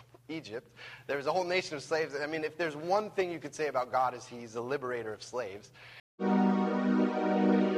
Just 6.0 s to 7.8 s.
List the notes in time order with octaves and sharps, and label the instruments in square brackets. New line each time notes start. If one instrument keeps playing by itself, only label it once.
[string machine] G3 B3 D#4 F#4 A#4